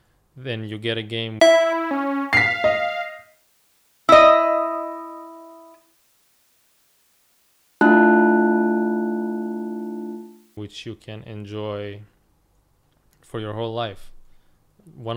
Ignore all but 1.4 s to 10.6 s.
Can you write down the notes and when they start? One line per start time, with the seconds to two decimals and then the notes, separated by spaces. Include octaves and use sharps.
1.41 E4 E5
1.91 C#4
2.33 F5 B6 C7
2.64 D#5
4.09 E4 D#5
7.81 A3 D4 E4 F4 A5 F#6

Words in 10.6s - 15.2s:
which you can enjoy for your whole life. One